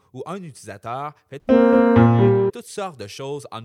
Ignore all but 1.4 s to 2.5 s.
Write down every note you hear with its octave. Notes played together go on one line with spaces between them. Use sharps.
A#3 C4
C4
A#2
G3